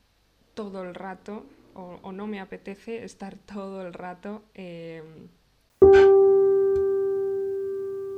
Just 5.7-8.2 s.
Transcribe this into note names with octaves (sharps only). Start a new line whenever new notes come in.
G4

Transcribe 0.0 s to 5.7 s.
todo el rato o, no me apetece estar todo el rato em,